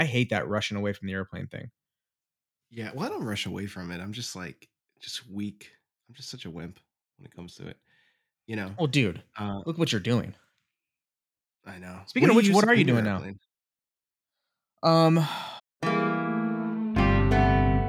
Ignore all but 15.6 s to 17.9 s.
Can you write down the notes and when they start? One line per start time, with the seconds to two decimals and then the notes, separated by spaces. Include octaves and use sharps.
15.83 E3 G3 G#3 A#3
16.24 A3
16.96 G1 A2 C3 G3 D4 F4 G4
17.31 A3 B3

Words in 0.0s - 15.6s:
I hate that rushing away from the airplane thing. Yeah, well, I don't rush away from it. I'm just like just weak. I'm just such a wimp when it comes to it. You know. Oh, dude, Uh, look what you're doing. I know. Speaking of which, what are you doing now? Um,